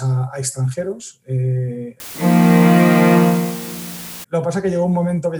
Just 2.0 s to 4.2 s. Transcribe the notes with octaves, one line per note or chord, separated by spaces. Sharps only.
D#3 F3 A#3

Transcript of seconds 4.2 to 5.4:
lo que pasa es que llegó un momento que